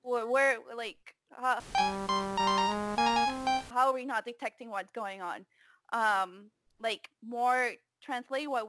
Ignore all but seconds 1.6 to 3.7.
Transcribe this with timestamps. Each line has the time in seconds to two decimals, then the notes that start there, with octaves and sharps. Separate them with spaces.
1.75 G5
1.78 G3 G#5
2.08 G3 C6
2.37 G3 A#5
2.47 C6
2.58 A#5
2.68 G#3
2.98 A#3 G#5
3.06 A#5
3.16 G#5
3.27 C4
3.47 G5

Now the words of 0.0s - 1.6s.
we're, we're like how,